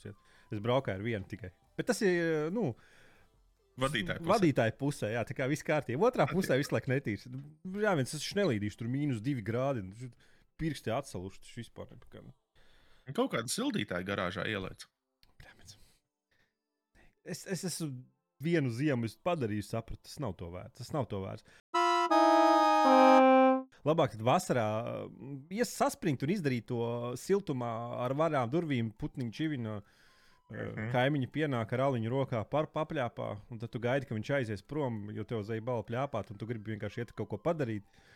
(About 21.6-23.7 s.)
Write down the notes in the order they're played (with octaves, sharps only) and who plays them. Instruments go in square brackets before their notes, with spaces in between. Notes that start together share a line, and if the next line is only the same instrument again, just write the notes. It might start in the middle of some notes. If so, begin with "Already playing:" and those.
[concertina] F4 B5 E6
[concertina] D#4 G#5 D#6 [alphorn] E4
[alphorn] C4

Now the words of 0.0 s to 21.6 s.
Iet. Es braucu ar vienu tikai. Bet tas ir nu, Vadītāji. pusē. vadītāja pusē. Jā, tā kā viss kārtībā. Otrā pusē visu laiku netīrs. Jā, viens es nelīdīšu tur mīnus divi grādi. Pirksti atsaluši. Tas vispār nepakā. Kaut kāda sildītāja garāžā ieliec. Bļāmens. Es, es esmu vienu ziemu padarīju, sapratu, tas nav to vērts. Tas nav to vērts.